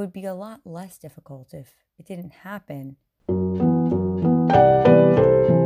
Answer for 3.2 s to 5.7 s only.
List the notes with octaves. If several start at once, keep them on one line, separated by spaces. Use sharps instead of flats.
F#2
E3 B3
F#2
E3 B3
G5
C2 D5 F#5
C3 E3 G3 B3 B4 D5
C2 A4 C5
C3 E3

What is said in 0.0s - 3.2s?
would be a lot less difficult if it didn't happen